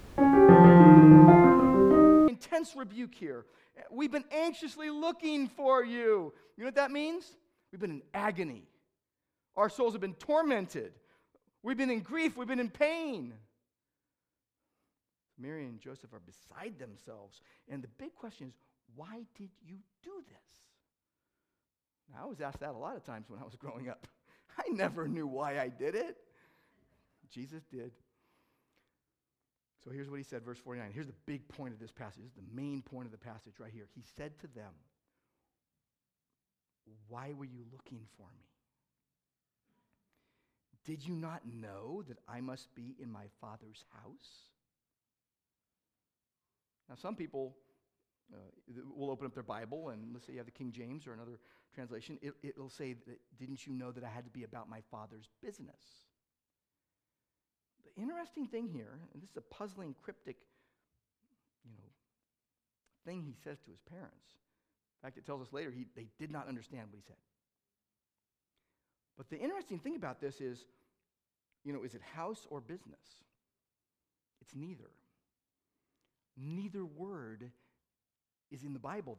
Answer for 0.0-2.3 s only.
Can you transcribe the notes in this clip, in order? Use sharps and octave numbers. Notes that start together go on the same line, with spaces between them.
C#4
G4
F3
F3
D#3
D#3
F3
F4
C4
C4
G3
D#4